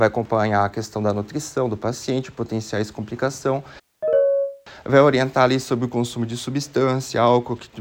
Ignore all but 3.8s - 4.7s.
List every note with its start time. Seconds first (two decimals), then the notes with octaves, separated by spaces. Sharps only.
4.02 D#5
4.08 A#4
4.13 C#5